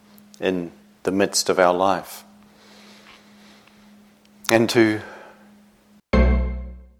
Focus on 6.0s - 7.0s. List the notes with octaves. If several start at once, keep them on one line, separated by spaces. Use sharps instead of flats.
B1 F#3 A3 C5 C7